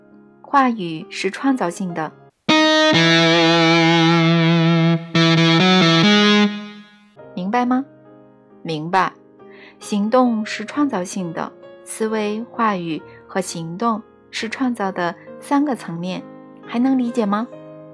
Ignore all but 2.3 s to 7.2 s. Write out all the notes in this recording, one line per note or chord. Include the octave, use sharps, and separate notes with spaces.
D#4
E3
E3
E3
F#3
E3
G#3